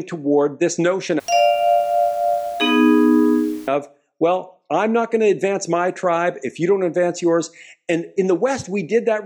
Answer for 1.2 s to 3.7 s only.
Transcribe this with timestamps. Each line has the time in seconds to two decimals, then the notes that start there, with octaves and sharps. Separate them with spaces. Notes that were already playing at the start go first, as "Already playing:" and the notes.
1.28 D5 F5
2.60 B3 D#4 G#4